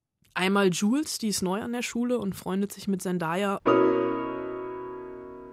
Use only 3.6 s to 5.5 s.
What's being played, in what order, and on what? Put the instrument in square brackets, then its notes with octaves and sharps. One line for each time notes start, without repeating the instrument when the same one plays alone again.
[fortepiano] B2 C#4 E4 A#4 C#5 D#6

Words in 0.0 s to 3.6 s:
Einmal Jules, die ist neu an der Schule und freundet sich mit Zendaya